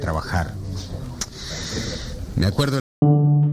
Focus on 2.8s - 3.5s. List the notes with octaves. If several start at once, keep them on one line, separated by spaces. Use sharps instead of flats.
D3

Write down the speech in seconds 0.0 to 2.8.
trabajar. Me acuerdo